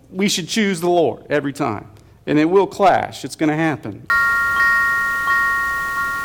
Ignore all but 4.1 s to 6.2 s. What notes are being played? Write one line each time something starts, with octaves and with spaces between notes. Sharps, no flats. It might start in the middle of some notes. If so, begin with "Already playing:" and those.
Already playing: C#6 F6 A#6
C#6 F6 A#6
C#6 F6 A#6
C#6 F6 A#6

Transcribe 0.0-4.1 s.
we should choose the Lord every time. And it will clash. It's going to happen